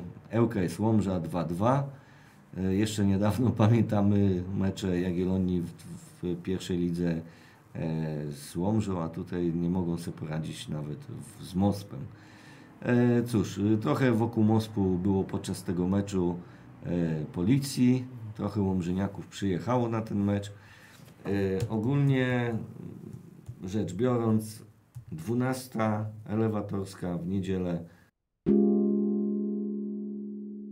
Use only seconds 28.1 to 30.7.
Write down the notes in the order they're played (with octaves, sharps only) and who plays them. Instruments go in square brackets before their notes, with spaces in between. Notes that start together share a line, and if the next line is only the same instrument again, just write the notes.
[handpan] G#3 C#4 F4 G4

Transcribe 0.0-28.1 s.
e, ŁKS Łomża 2-2. E, Jeszcze niedawno pamiętamy mecze Jagiellonii w, w pierwszej lidze e, z Łomżą, a tutaj nie mogą sobie poradzić nawet w, z Mospem. E, Cóż, e, trochę wokół Mospu było podczas tego meczu e, policji, trochę Łomżyniaków przyjechało na ten mecz. Ogólnie rzecz biorąc, 12 elewatorska w niedzielę